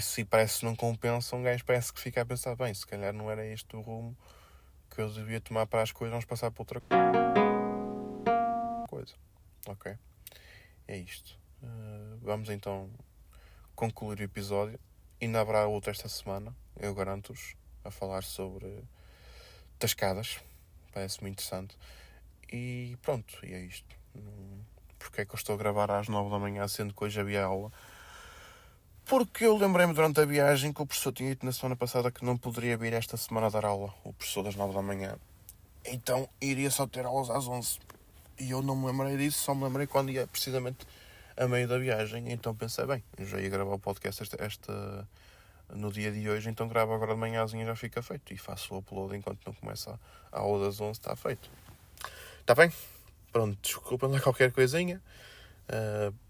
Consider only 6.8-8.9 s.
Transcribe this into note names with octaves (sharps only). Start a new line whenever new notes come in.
B2 F#3 A#3 C#4
A#3
G#3 B3
A#3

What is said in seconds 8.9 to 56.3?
coisa. Ok? É isto. Uh, vamos então concluir o episódio. Ainda haverá outro esta semana, eu garanto-vos, a falar sobre tascadas. Parece-me interessante. E pronto, e é isto. Porque é que eu estou a gravar às 9 da manhã, sendo que hoje havia aula? Porque eu lembrei-me durante a viagem que o professor tinha dito na semana passada que não poderia vir esta semana dar aula, o professor das 9 da manhã. Então iria só ter aulas às 11. E eu não me lembrei disso, só me lembrei quando ia precisamente a meio da viagem. Então pensei, bem, já ia gravar o podcast esta, esta no dia de hoje, então gravo agora de manhãzinha já fica feito. E faço o upload enquanto não começa a aula das 11, está feito. Está bem? Pronto, desculpem lá qualquer coisinha. Uh,